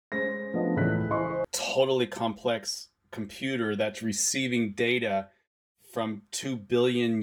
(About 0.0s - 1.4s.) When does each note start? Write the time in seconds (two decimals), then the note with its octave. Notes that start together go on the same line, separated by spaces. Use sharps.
0.12 G#3 C#4 C5 A#6
0.54 F3 A3 B3 D4 D#5
0.76 C#2 A2 E3 A3 F#6 B6
1.10 E4 C5 D#5 G#5 C6 C#6
1.30 C5